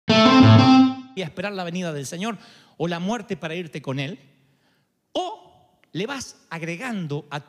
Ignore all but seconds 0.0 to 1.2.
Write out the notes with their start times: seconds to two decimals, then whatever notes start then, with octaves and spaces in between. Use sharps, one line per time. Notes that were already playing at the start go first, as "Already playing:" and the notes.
0.10 A3
0.25 C4
0.43 A2
0.59 C4